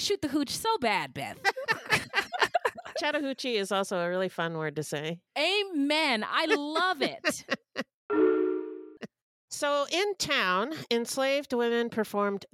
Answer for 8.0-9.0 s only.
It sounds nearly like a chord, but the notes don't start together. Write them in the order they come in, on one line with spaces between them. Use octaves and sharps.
G#4 D#4 A4 F#4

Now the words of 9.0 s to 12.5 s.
So, in town, enslaved women performed